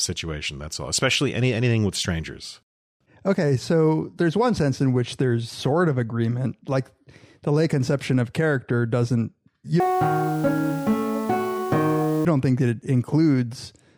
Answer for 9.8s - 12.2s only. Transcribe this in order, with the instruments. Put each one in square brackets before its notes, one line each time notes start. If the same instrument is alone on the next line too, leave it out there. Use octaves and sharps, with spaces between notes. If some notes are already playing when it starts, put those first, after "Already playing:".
Already playing: [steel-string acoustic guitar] F#4
D#3
C#4
A3
F#4
D#3